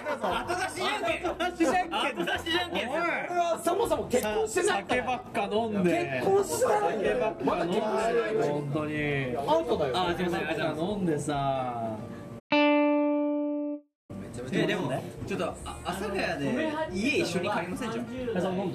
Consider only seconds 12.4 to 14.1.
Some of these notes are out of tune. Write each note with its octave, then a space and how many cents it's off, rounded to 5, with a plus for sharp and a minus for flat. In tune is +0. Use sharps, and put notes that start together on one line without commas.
D4 +0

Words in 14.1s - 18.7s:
えでもちょっとあ阿佐ヶ谷で家一緒に借りませんじゃん。